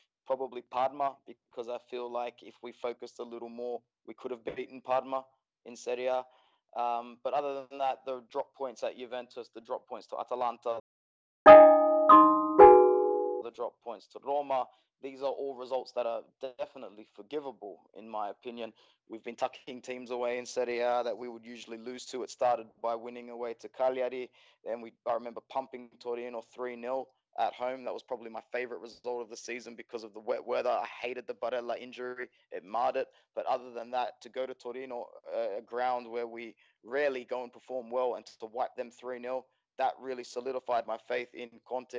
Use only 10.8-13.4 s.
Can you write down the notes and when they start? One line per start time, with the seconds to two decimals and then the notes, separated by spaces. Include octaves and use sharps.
11.46 D4 E4 D#5 G5 G#5 D#6
12.09 D#4 C6 D#6
12.58 F#4 G#4 B4 G#5